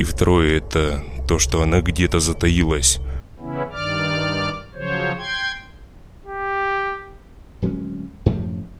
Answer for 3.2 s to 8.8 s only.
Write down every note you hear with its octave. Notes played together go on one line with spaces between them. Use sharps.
C#3 E3 B3 C#4 E4
G2 D#3 D5 D6 F6
C#3 F3 F#3 C5 C#5
G5 C6 G#6
G4
D1 F#3 G#3 C#4
F#2 A2 C3 F3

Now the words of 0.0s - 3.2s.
второе это то, что она где-то затаилась